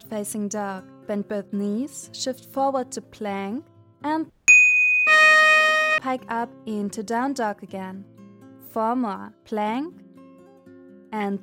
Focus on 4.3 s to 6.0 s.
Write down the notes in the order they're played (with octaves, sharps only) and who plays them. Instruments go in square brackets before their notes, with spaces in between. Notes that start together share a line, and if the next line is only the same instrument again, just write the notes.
[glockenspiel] D#7
[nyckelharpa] D#5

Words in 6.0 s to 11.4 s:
pike up into down dog again. Four more, plank, and